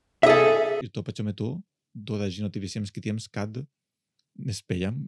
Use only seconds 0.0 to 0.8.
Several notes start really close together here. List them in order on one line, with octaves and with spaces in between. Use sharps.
E5 G#4 A4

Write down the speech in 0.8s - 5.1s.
ir tuo pačiu metu duoda žinoti visiems kitiems, kad nespėjam